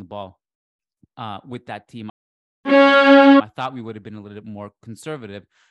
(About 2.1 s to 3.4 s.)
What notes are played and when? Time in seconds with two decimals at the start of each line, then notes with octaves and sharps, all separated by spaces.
2.68 C#4